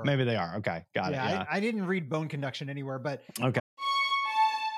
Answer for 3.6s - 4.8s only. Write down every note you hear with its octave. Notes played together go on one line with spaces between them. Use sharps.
C#6
A5